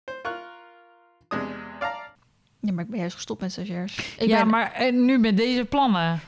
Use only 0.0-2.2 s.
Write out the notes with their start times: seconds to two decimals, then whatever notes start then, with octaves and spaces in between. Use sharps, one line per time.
0.08 C5
0.25 F4 A#4 C#6 F#6
1.31 E2 C3 G#3 D4 D#6
1.81 D5 F5 A5 A#5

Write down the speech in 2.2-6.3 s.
Ja, maar ik ben juist gestopt met stagiairs. Ik ja, ben, maar en nu met deze plannen.